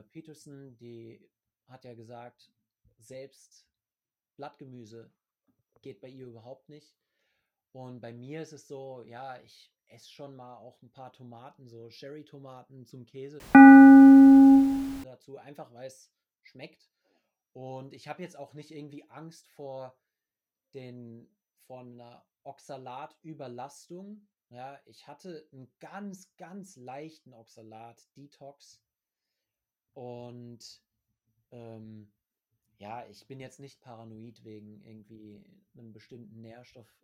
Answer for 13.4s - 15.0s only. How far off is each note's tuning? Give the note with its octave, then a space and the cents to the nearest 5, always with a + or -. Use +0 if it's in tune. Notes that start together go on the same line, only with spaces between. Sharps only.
C#4 -35